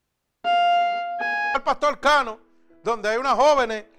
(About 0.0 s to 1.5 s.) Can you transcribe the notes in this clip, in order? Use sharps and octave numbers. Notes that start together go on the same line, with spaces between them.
F5
G#5